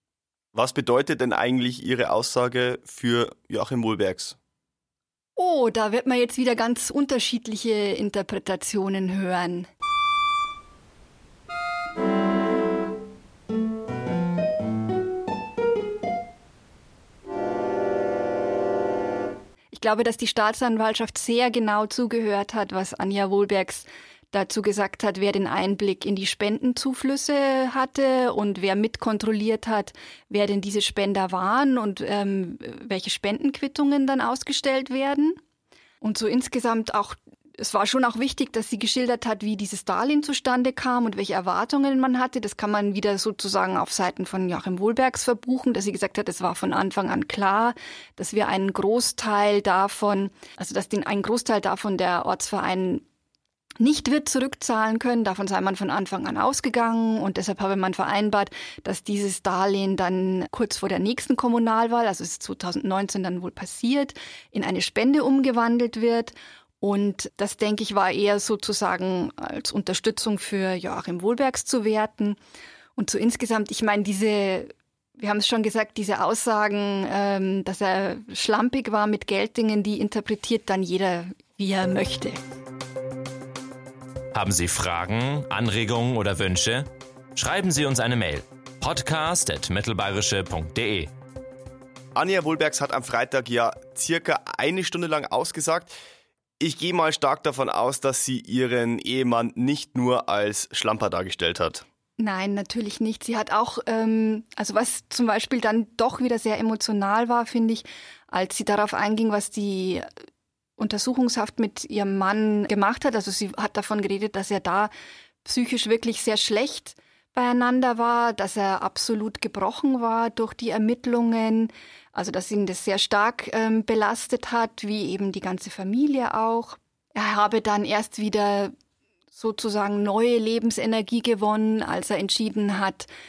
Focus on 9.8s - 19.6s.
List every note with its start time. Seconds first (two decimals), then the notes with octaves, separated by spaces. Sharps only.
9.82 D6
11.49 F5 D#6 F6
11.96 F#3 G3 C4 E4 A4
12.44 A4
13.49 A3
13.88 B2
14.07 F3
14.38 D#5
14.59 A2
14.89 F#4
15.28 A5
15.57 A#4
15.75 G#4
16.03 F5
17.25 G#2 B2 D4 F4 G4